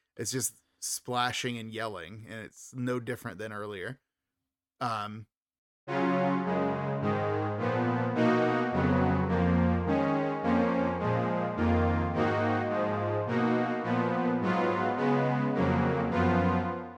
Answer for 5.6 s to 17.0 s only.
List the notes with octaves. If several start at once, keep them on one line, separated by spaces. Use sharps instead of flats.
C#3 F#3 C#4 F4
F#2 C#3 G#3
G#2 D#3 G#3
A#2 F3 B3
B2 A#3 D#4 F#4
F2 C#3 F#3 B3
F2 F3 A#3
D#3 G#3 C#4
F2 F3 A#3 C#4
A#2 F3 G#3
F2 D#3 A#3 F4
G#2 D#3 A#3 D#4 F#4
G#2 F3 G#3
B2 A#3 D#4 F#4
A#2 F3 B3
G#2 F#3 B3 F4
C#3 G#3 B3
F2 C#3 F#3 A#3
F#2 F3 B3 F4